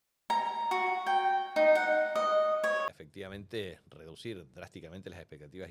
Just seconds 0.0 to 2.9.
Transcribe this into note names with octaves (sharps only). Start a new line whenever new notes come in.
A#5
F#4
G5
D#4
F#5
D#5
C#5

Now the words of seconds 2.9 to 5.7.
efectivamente reducir drásticamente las expectativas